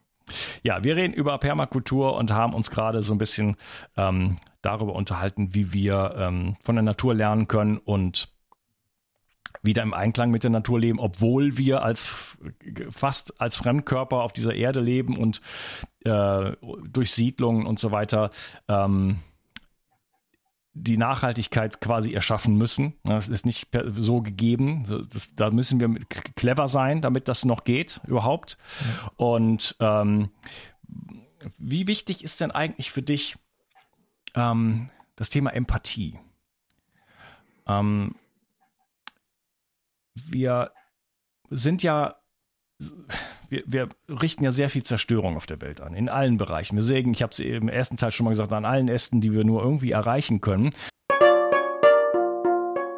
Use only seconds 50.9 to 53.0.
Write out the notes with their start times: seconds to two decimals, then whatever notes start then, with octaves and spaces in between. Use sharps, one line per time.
51.10 C#5
51.21 F4 D5
51.52 C#5
51.83 A#4 D5
52.14 F4
52.45 F4
52.76 C#5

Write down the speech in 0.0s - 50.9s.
Ja, wir reden über Permakultur und haben uns gerade so ein bisschen ähm, darüber unterhalten, wie wir ähm, von der Natur lernen können und wieder im Einklang mit der Natur leben, obwohl wir als fast als Fremdkörper auf dieser Erde leben und äh, durch Siedlungen und so weiter ähm, die Nachhaltigkeit quasi erschaffen müssen. Das ist nicht so gegeben. Das, da müssen wir clever sein, damit das noch geht überhaupt. Ja. Und ähm, wie wichtig ist denn eigentlich für dich ähm, das Thema Empathie? Ähm, wir sind ja wir, wir richten ja sehr viel Zerstörung auf der Welt an, in allen Bereichen. Wir sägen, ich habe es im ersten Teil schon mal gesagt, an allen Ästen, die wir nur irgendwie erreichen können,